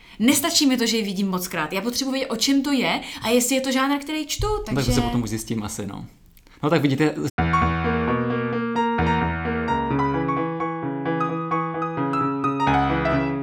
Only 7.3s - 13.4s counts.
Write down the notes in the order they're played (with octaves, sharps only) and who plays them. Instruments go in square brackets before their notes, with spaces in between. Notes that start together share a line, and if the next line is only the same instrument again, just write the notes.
[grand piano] E2
C#6
E2
A#3
B2
A#3
A#3
A#3 A#5
E2
A#5
E2
A#3
C#2 A#5
C#3
B5
E3
C#6
E3
E3 C#6
C#3
E3
D#6
E3
E3 C#6
E3
D#6
C#3
E6
C#3
C#3 D#6
A#5
C#2 G#5
F#5
E3
E5
C#3